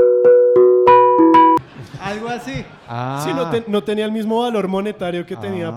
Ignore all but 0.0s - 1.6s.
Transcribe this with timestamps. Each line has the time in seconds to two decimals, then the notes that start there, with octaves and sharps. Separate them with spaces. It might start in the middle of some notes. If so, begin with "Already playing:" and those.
Already playing: F#4 B4
0.25 B4
0.56 F#4
0.87 B4 B5
1.19 E4
1.34 B5